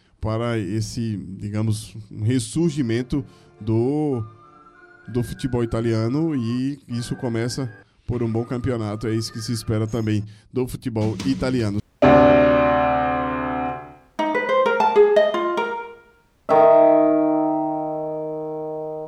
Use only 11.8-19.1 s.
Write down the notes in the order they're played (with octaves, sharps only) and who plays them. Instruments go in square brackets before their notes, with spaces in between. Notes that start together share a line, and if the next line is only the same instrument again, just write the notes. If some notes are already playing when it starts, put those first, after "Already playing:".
[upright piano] D2 C3 D4
[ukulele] D#4
B4
C5
A#4
A5
G#4
D#5
F4
A#4
[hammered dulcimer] D#3 E5